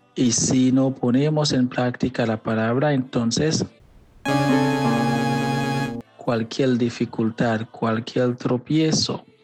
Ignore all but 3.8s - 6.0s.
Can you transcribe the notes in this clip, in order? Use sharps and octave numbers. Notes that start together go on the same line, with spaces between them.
C#3 C#4 D4 G#5
C4 A4
A#2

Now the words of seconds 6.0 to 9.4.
cualquier dificultad, cualquier tropiezo,